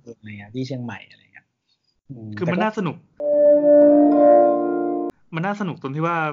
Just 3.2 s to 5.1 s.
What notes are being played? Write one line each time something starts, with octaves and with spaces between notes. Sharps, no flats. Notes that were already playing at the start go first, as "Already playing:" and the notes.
Already playing: D3
D4
D4
F3
A#3 D#4
D3
F4